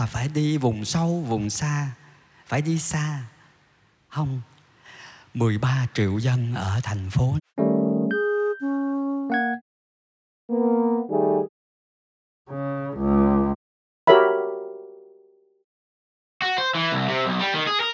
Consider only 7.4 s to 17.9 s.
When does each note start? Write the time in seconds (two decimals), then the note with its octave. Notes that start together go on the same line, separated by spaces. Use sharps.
7.58 D#3 G3 A3 C#4
8.11 G#4 G6
8.61 C#4
9.30 A#3 F#5 G#6
10.50 A#3 B3
11.09 D#3 G3 A3 G#4
12.50 C#3
12.97 C#2
14.07 F#4 G4 A#4 C#5 E5 B5
16.42 F#4
16.58 C5
16.75 E3
16.92 C2
17.08 C3
17.25 B1
17.39 G3
17.54 D#3
17.67 G#4
17.80 A#4